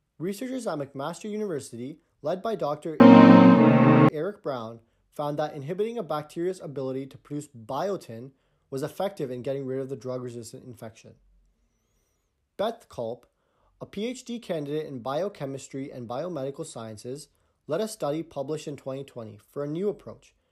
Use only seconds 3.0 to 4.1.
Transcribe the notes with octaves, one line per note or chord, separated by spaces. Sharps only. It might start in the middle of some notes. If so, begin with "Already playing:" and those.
Already playing: A#2 F#3 A#3 C4 C#4 D#4
C3 D#3 A3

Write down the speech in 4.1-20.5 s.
Eric Brown, found that inhibiting a bacteria's ability to produce biotin was effective in getting rid of the drug resistant infection. Beth Culp, a PhD candidate in biochemistry and biomedical sciences, led a study published in 2020 for a new approach,